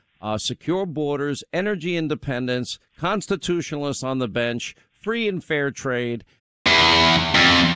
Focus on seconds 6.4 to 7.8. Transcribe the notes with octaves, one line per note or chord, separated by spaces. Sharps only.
E2
F2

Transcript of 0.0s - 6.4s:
uh, secure borders, energy independence, constitutionalists on the bench, free and fair trade,